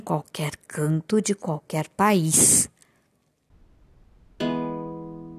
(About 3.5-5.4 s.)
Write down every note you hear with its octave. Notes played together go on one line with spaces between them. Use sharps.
E3 G#3 B3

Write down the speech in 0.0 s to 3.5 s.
qualquer canto de qualquer país.